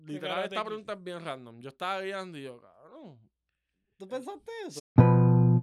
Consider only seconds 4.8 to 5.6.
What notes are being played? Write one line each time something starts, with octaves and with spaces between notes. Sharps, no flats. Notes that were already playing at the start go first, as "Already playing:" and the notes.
B2 F3 B4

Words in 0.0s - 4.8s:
Literal, Karate esta pregunta es bien random. Yo estaba guiando y yo, cabrón. ¿Tú pensaste eso?